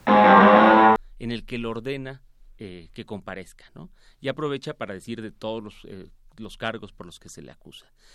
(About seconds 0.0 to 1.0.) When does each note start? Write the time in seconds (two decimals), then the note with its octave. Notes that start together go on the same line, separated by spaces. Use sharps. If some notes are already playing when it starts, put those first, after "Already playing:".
0.08 G#2
0.25 G2
0.35 G2
0.40 G#2
0.56 A2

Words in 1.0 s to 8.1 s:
en el que le ordena eh, que comparezca, ¿no? Y aprovecha para decir de todos los, eh, los cargos por los que se le acusa.